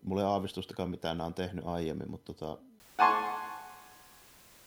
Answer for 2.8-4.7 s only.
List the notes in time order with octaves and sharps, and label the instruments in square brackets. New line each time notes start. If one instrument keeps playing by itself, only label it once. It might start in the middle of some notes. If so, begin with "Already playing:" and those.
[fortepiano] F#5 G#5 A5 C6 C#6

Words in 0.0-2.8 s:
Mulla ei aavistustakaan mitään nämä on tehnyt aiemmin, mutta tota,